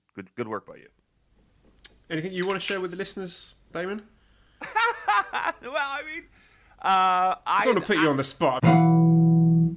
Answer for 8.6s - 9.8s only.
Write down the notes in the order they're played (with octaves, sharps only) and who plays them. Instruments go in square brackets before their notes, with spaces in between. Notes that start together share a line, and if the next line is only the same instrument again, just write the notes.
[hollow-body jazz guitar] B1 E3 B4 F5 F#5